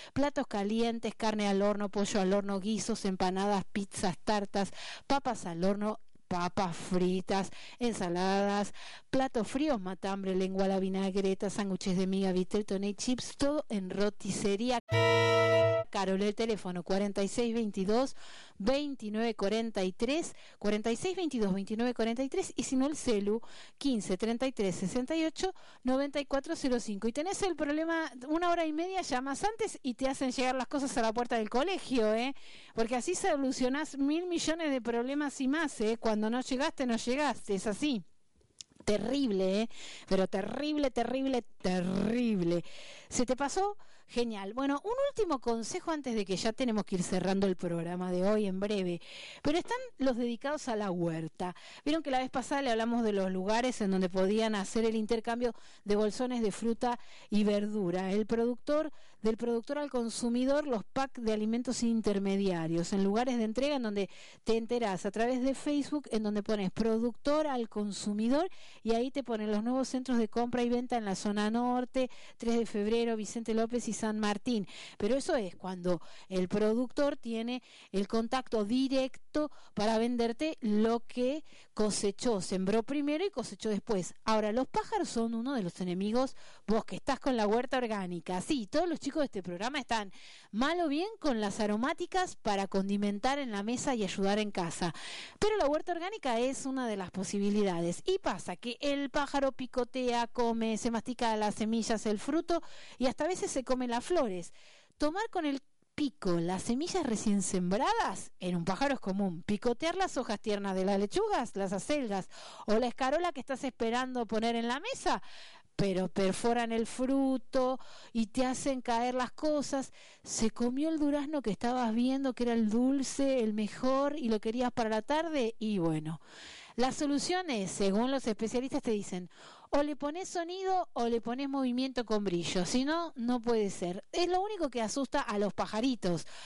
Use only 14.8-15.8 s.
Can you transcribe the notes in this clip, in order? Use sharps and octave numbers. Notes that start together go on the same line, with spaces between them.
A2 A#4 E5 B5